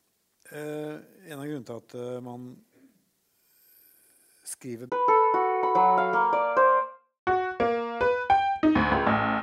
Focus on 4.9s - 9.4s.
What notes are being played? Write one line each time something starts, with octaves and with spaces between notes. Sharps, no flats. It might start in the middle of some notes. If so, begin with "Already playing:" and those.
B4
A4
F#4
B5
F#3
F5
A#3
D5
C5
F#4
A#3
B4
G5
D#4
D2
C#2
A1